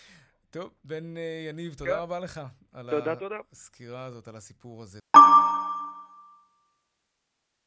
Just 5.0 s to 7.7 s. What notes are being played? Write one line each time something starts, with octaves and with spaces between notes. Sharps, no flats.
A#5 D6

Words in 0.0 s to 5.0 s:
טוב, בן אה, יניב, תודה כן. רבה לך. על הסקירה הזאת, על הסיפור הזה.